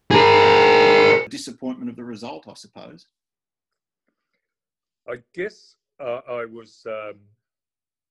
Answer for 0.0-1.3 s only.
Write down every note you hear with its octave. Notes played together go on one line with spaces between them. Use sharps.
G#4 A#4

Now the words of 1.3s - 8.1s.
disappointment of the result? I suppose. I guess uh, I was um,